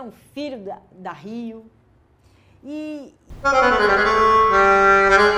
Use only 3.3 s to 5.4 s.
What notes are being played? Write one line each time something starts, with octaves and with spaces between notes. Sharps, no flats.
C#4
C4
B3
A3
G#3
G3
G#3
A3
G3
G3
G#3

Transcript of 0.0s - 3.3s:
um filho da, da Rio. E,